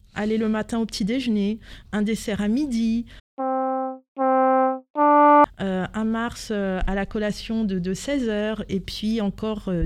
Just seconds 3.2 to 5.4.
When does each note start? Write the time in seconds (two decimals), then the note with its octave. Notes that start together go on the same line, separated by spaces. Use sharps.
3.39 C4
4.19 C4
4.98 D4